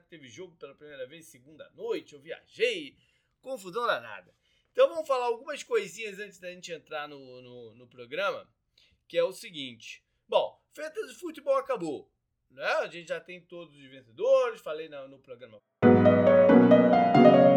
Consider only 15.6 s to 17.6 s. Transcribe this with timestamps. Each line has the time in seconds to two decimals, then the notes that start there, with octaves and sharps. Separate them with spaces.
15.82 G#2 F#3 B3 B4
16.05 D#5
16.27 C#5
16.49 B2 F#3 A#3 C#4 B4
16.71 D#5
16.93 F5
17.14 C#3 F#3 B3 F5
17.25 D#5
17.34 C#5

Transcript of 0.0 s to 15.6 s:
Porque teve jogo pela primeira vez segunda noite, eu viajei, confusão danada. Então vamos falar algumas coisinhas antes da gente entrar no, no, no programa que é o seguinte. Bom, Fantasy Futebol acabou. Né? A gente já tem todos os vencedores, falei no, no programa